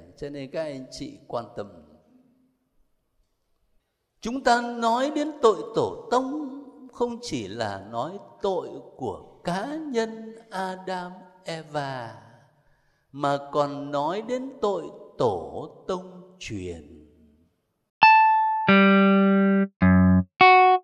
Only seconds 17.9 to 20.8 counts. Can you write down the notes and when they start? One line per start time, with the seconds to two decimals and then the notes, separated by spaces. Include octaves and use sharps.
18.03 A5
18.69 G3
19.82 F#2
20.41 F#4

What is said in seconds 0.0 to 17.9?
Cho nên các anh chị quan tâm chúng ta nói đến tội tổ tông không chỉ là nói tội của cá nhân Adam, Eva, mà còn nói đến tội tổ tông truyền.